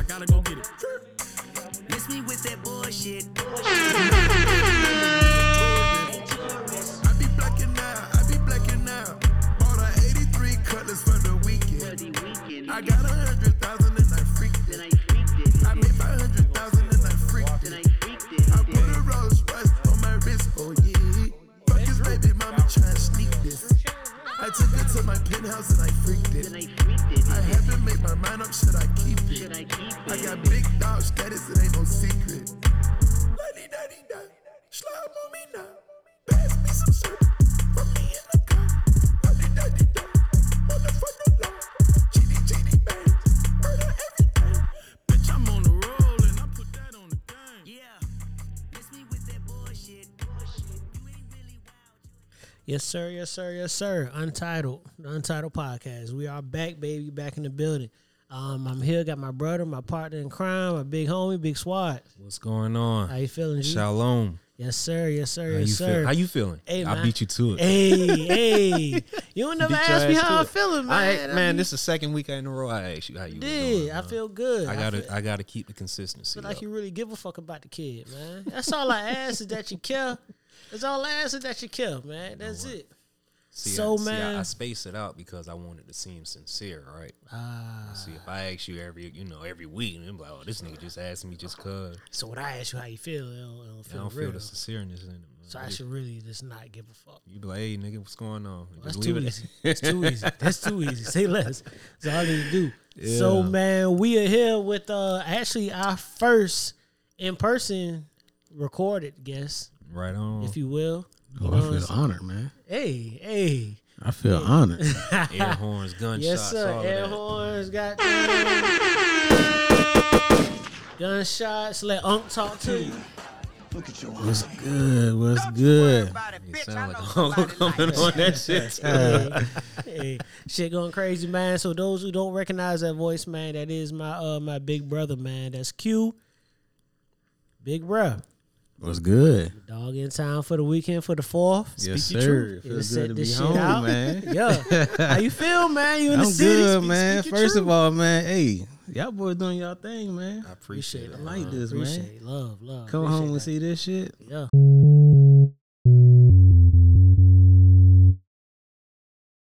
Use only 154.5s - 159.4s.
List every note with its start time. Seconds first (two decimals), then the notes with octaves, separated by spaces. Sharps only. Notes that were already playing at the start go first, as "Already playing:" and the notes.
154.53 C#3
154.83 D3
155.13 C#3
155.85 B2
156.29 F#2
156.51 F2
156.73 F2
156.95 F#2
157.18 F#2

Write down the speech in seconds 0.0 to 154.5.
I gotta go get it. Miss me with that bullshit. I be blacking out, I be blacking out. Bought a 83 cutlass for the weekend. I got a hundred thousand to my penthouse and I freaked it. I haven't made my mind up, should I keep it? I got big dog status, it ain't no secret. La-di-da-di-da, slime on me now. Pass me some syrup, Yes, sir. Yes, sir. Yes, sir. Untitled, the Untitled Podcast. We are back, baby, back in the building. Um, I'm here. Got my brother, my partner in crime, my big homie, Big Swat. What's going on? How you feeling, G? Shalom. Yes, sir. Yes, sir. How yes, sir. feel? How you feeling? Hey, I man. beat you to it. Hey, hey. You don't never ask me how I'm feeling, man. I, I man, mean, this is the second week in a row I asked you how you did. doing, I feel good. I gotta, feel, I gotta keep the consistency. feel like you really give a fuck about the kid, man. That's all I ask is that you care. That's all I that you care, man. That's it. See, so, I, see, I- man- I, space it out because I wanted to seem sincere, right? Ah. See, if I ask you every, you know, every week, and I'm like, oh, this nigga just asking me just cause. So when I ask you how you feel, it don't, it don't I feel don't real. feel the sincereness in it. man. so I should really just not give a fuck. You be like, hey, nigga, what's going on? That's Just too easy. That's too easy. That's too easy. Say less. That's all I need to do. So man, we are here with uh actually our first in person recorded guest, Right on. if you will. You Oh, know I what feel saying? honored, man. Hey, hey. I feel honored. air horns, gunshots, Yes, sir. all of Air that. horns got Gunshots. Let Unc talk to you. What's good? What's good? You sound like Uncle coming on that shit. hey, shit going crazy, man. So those who don't recognize that voice, man, that is my uh my big brother, man. That's Q. Big bruh. What's good? Dog in town for the weekend for the fourth. Yes, Speak sir. truth. Feels good to be home, out. man. yeah. How you feel, man? You in the I'm city? good, Speak- man. speak First of all, man, hey, y'all boys doing y'all thing, man. I appreciate I it. like this, Appreciate man. it. Love, love. Come Appreciate home and see this shit. Yeah.